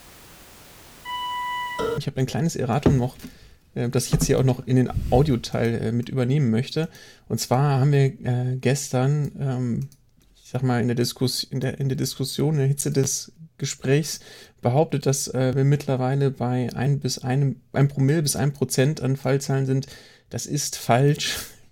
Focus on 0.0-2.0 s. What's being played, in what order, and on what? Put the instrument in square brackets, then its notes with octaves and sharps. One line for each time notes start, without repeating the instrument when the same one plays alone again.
[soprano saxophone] B5
[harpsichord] D4 A4 A#4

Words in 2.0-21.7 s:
Ich habe ein kleines Erratum noch, äh, das ich jetzt hier auch noch in den Audioteil äh, mit übernehmen möchte. Und zwar haben wir äh, gestern, ähm, ich sag mal, in der, Diskus in, der, in der Diskussion, in der Hitze des Gesprächs behauptet, dass äh, wir mittlerweile bei ein bis einem, ein Promille bis ein Prozent an Fallzahlen sind. Das ist falsch.